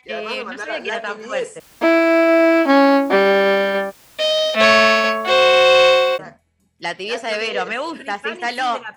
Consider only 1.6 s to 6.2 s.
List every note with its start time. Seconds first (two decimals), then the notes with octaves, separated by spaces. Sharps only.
1.82 E4
2.67 C#4
3.11 G3
4.19 D#5
4.56 A3 C#5
5.26 F#4 C5